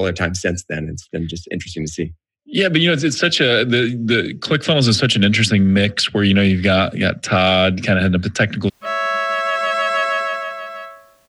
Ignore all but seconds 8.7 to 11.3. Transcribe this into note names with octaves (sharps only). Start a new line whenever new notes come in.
C#5 E5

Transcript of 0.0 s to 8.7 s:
other times since then. It's been just interesting to see. Yeah, but you know, it's, it's such a the the ClickFunnels is such an interesting mix where you know you've got you got Todd kind of heading up the technical